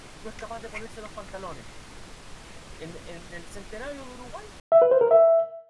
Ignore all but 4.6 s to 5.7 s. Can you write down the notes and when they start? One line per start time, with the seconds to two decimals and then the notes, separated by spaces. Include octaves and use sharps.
4.72 E5
4.82 B4
4.91 C5
5.01 A#4
5.11 E5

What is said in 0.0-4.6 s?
no es capaz de ponerse los pantalones. En, el centenario de Uruguay,